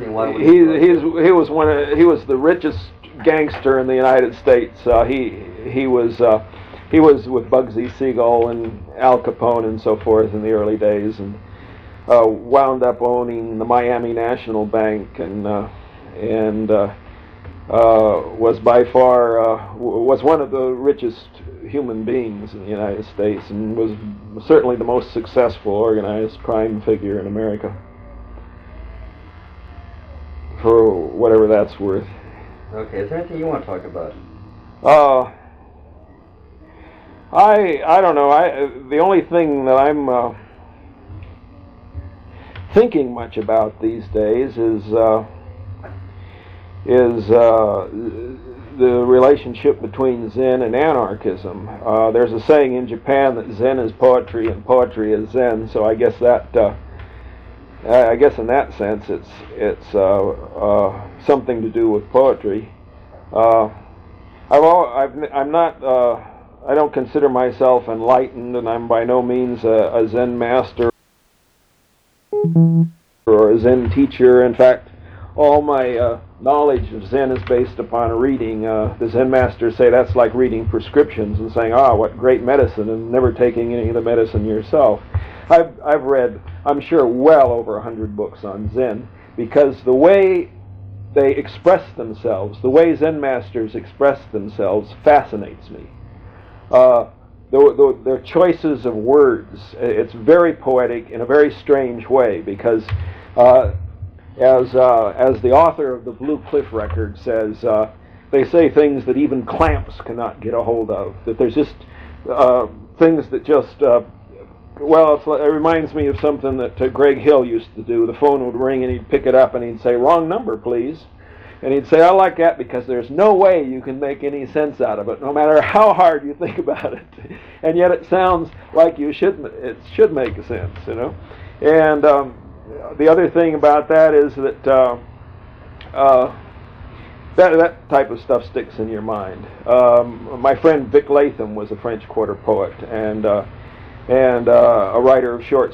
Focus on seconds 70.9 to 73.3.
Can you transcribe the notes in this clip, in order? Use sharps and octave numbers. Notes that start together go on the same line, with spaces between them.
G#4
E3
E3